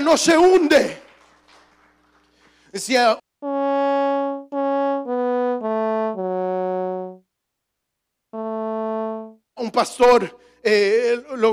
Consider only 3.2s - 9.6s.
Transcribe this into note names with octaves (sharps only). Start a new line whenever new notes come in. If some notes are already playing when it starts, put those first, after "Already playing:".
C#4
C#4
B3
A3
F#3
A3